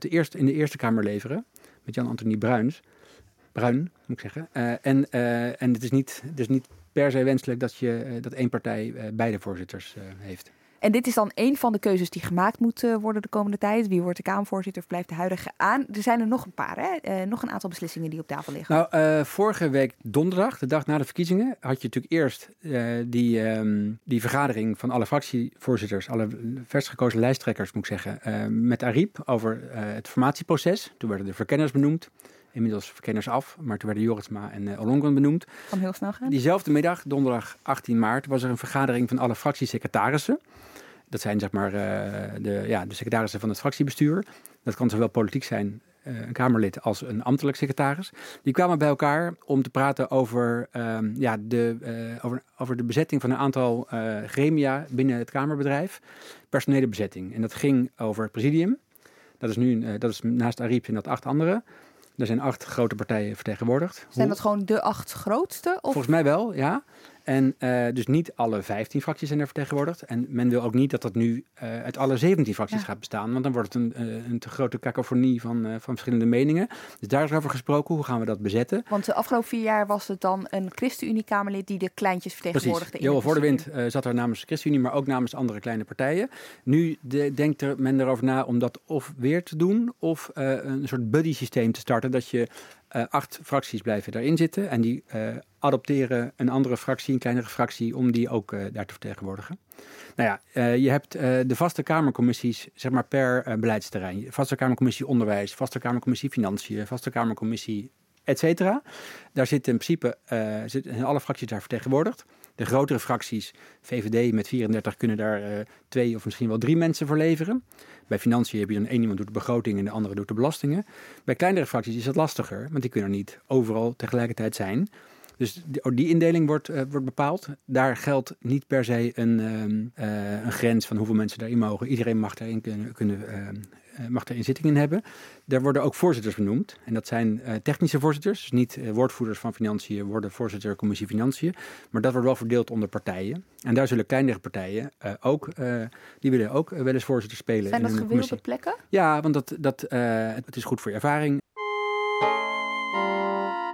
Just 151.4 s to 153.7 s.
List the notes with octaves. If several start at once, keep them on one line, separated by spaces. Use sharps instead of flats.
G#4 C6
A3 C#4 D#5
G3 F4 A#5 B5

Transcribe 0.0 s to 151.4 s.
de eerste, in de Eerste Kamer leveren. Met Jan-Anthony Bruins. Bruin, moet ik zeggen. En eh, en het, is niet, het is niet per se wenselijk dat, je, eh, dat één partij eh, beide voorzitters eh, heeft. En dit is dan een van de keuzes die gemaakt moet worden de komende tijd. Wie wordt de Kamervoorzitter of blijft de huidige aan? Er zijn er nog een paar, hè? Nog een aantal beslissingen die op tafel liggen. Nou, vorige week donderdag, de dag na de verkiezingen, had je natuurlijk eerst die, ehm, die vergadering van alle fractievoorzitters, alle vers gekozen lijsttrekkers, moet ik zeggen, met Ariep over het formatieproces. Toen werden de verkenners benoemd. Inmiddels verkenners af, maar toen werden Joritsma en uh, Olongen benoemd. Kan heel snel gaan. Diezelfde middag, donderdag 18 maart, was er een vergadering van alle fractiesecretarissen. Dat zijn zeg maar uh, de, ja, de secretarissen van het fractiebestuur. Dat kan zowel politiek zijn, uh, een Kamerlid, als een ambtelijk secretaris. Die kwamen bij elkaar om te praten over, uh, ja, de, uh, over, over de bezetting van een aantal uh, gremia binnen het Kamerbedrijf. Personele bezetting. En dat ging over het presidium. Dat is nu, uh, dat is naast Ariep zijn dat acht andere. Er zijn acht grote partijen vertegenwoordigd. Zijn dat gewoon de acht grootste? Of? Volgens mij wel, ja. En uh, dus niet alle 15 fracties zijn er vertegenwoordigd. En men wil ook niet dat dat nu uh, uit alle 17 fracties gaat bestaan. Want dan wordt het een, uh, een te grote cacophonie van, van verschillende meningen. Dus daar is over gesproken. Hoe gaan we dat bezetten? Want de afgelopen vier jaar was het dan een ChristenUnie-Kamerlid die de kleintjes vertegenwoordigde. Precies. Johan Voordewind zat er namens de ChristenUnie, maar ook namens andere kleine partijen. Nu de, denkt er men erover na om dat of weer te doen. Of een soort buddy systeem te starten. Dat je acht fracties blijven daarin zitten. En die adopteren een andere fractie, een kleinere fractie, om die ook uh, daar te vertegenwoordigen. Nou ja, uh, je hebt uh, de vaste Kamercommissies, zeg maar per beleidsterrein. Vaste Kamercommissie Onderwijs, Vaste Kamercommissie Financiën, Vaste Kamercommissie, et cetera. Daar zitten in principe zitten alle fracties daar vertegenwoordigd. De grotere fracties, VVD met 34, kunnen daar uh, twee of misschien wel drie mensen voor leveren. Bij financiën heb je dan één iemand doet de begroting en de andere doet de belastingen. Bij kleinere fracties is dat lastiger, want die kunnen niet overal tegelijkertijd zijn. Dus die, oh, indeling wordt, uh, wordt bepaald. Daar geldt niet per se een, uh, uh, een grens van hoeveel mensen daarin mogen. Iedereen mag daarin kunnen, kunnen ehm, mag er inzittingen in hebben. Daar worden ook voorzitters benoemd. En dat zijn uh, technische voorzitters. Dus niet uh, woordvoerders van financiën worden voorzitter commissie financiën. Maar dat wordt wel verdeeld onder partijen. En daar zullen kleinere partijen ook, die willen ook wel eens voorzitter spelen. Zijn dat gewilde commissie. plekken? Ja, want dat, dat, het is goed voor je ervaring.